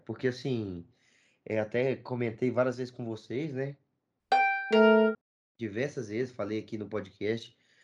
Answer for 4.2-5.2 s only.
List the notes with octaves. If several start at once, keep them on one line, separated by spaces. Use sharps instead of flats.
G5
A3 A#4